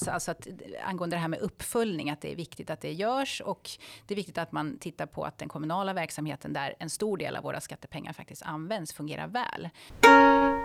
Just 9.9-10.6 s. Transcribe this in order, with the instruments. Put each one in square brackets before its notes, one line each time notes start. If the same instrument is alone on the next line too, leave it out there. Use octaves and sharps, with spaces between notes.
[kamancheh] C#4 [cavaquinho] A#4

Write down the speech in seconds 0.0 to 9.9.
Mm. Alltså att, angående det här med uppföljning, att det är viktigt att det görs. Och det är viktigt att man tittar på att den kommunala verksamheten, där en stor del av våra skattepengar faktiskt används, fungerar väl.